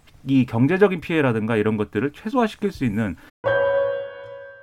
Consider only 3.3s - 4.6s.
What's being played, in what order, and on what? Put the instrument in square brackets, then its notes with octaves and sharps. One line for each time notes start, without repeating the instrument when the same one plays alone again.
[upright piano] B4 C#5 G6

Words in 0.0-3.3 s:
이 경제적인 피해라든가 이런 것들을 최소화시킬 수 있는